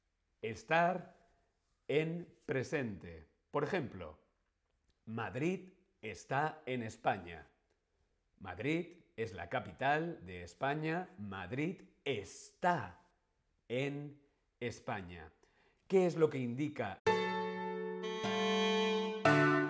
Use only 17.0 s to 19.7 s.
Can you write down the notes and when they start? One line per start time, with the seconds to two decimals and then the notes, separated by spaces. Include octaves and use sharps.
17.07 F#3 A4
18.03 A3
18.23 G3 F4 F5
19.25 D3 D4 F4 F#4 E5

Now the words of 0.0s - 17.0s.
Estar en presente. Por ejemplo, Madrid está en España. Madrid es la capital de España. Madrid está en España. ¿Qué es lo que indica